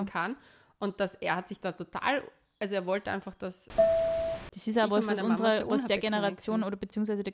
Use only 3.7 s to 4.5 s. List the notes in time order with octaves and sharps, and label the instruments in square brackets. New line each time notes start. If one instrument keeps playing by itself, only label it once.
[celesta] E5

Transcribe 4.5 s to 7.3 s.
Das ist ich was, was, meine Mama unsere, sehr was der Generation oder beziehungsweise der